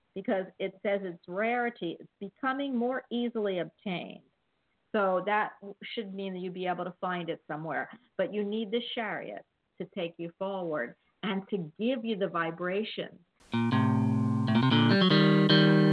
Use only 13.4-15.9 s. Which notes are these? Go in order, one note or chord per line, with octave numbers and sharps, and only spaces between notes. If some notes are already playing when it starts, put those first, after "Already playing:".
A#2
A2 C3
A2
A#2
C3
A#2 D3
G3
F#3
D#3 G3
D#3 G3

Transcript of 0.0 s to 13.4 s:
because it says its rarity it's becoming more easily obtained. So that should mean that you'll be able to find it somewhere. But you need the charoite to take you forward and to give you the vibrations